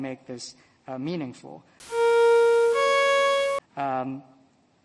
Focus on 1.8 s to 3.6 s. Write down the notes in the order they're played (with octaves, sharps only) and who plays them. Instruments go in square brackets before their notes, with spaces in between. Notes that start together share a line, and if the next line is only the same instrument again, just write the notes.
[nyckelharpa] A#4
C#5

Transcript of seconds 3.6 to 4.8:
Um,